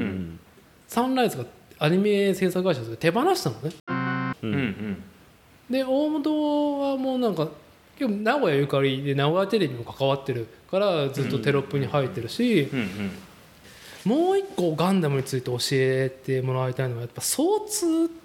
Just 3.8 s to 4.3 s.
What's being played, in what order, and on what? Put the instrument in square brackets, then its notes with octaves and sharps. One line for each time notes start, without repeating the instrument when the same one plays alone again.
[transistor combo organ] C3 F#3 C4 F4
F#4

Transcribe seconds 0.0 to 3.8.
うんサンライズがアニメ制作会社で手放したのね。